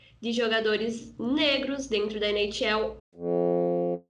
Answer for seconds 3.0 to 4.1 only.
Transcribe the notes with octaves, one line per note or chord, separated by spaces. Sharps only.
F2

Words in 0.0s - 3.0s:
de jogadores negros dentro da NHL.